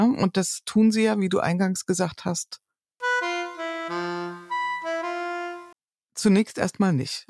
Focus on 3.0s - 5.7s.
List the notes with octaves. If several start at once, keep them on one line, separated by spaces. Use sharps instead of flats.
B4
F4
E4
F3
B5
E4
F4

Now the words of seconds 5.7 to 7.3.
zunächst erstmal nicht.